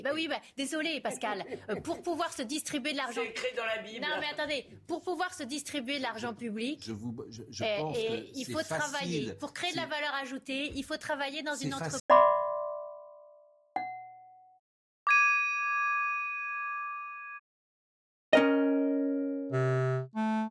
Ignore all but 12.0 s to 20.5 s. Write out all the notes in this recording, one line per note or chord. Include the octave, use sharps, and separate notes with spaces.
D5 E5 F#5 B5 C6 D6
F#5
D6 G#6 D#7
C#4 A#4 D#5
C3
A3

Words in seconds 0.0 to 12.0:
Bah oui, bah, désolé Pascal. Euh, pour pouvoir se distribuer de l'argent. C'est écrit dans la Bible. Non mais attendez, pour pouvoir se distribuer de l'argent public. Je vous, je, je eh, pense que il faut travailler. Pour créer de la valeur ajoutée, il faut travailler dans une entreprise.